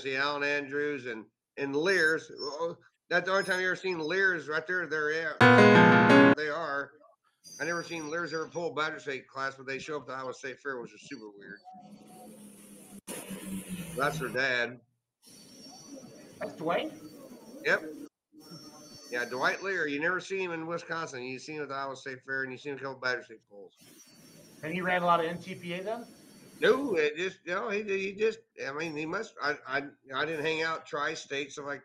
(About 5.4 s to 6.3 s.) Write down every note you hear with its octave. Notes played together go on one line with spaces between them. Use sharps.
A#2 B3
G#3
F3
F3
G#3 C#4